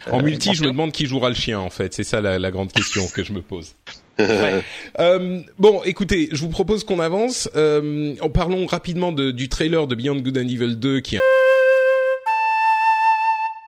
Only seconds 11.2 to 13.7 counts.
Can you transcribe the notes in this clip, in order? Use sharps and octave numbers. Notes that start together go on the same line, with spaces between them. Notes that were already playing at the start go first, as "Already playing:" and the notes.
Already playing: C5
A5